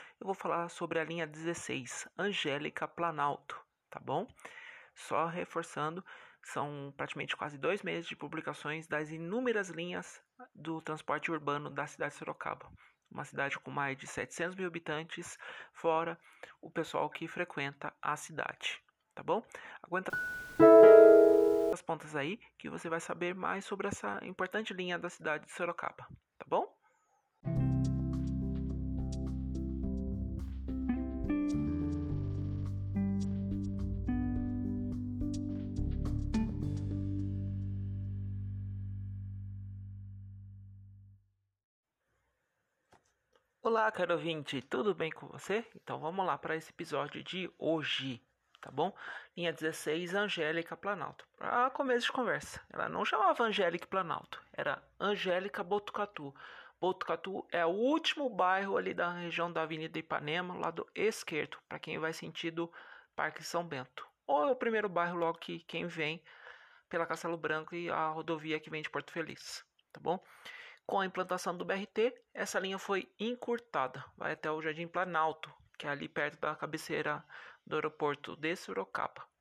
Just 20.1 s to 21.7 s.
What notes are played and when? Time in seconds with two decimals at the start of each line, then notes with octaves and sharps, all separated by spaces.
20.13 F#6
20.59 E4 A4 E5
20.82 G#4 A#4 D#5 E5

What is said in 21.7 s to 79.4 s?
as pontas aí que você vai saber mais sobre essa importante linha da cidade de Sorocaba. Tá bom? Olá, caro ouvinte, tudo bem com você? Então vamos lá para esse episódio de hoje, tá bom? Linha 16, Angélica Planalto. Para começo de conversa, ela não chamava Angélica Planalto, era Angélica Botucatu. Botucatu é o último bairro ali da região da Avenida Ipanema, lado esquerdo, para quem vai sentido Parque São Bento. Ou é o primeiro bairro logo que quem vem pela Castelo Branco e a rodovia que vem de Porto Feliz, tá bom? Com a implantação do BRT, essa linha foi encurtada, vai até o Jardim Planalto, que é ali perto da cabeceira do aeroporto de Sorocaba,